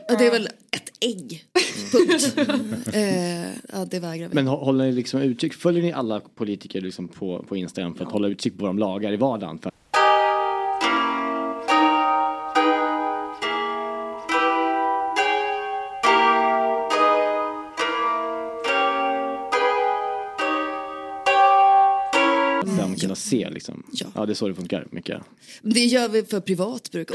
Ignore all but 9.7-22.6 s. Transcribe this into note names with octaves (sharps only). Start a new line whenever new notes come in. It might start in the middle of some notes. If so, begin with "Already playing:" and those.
G4 A#4 D#5 G#5
A#3 C#4 E4
D#4 A#4 C#5 G5
D#4 G#4 B4 G5
A#3 E4 G#4
E4 G4 B4
G#4 C#5 G5
A#3 E4 G4 A#4
D#4 G#4 B4 D#5
A#3 C#4 E4
A#3 C#4 G4 C#5
G#4 B4 D#5 G5
D#4 G4 C#5
G4 C#5 G5
C#4 E4 A#4 C#5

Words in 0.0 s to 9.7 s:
Ja, det är väl ett ägg. Punkt. eh, ja, det vägrar vi. Men hå- håller ni liksom utkik, följer ni alla politiker liksom på, på Instagram för att hålla utkik på vad de lagar i vardagen för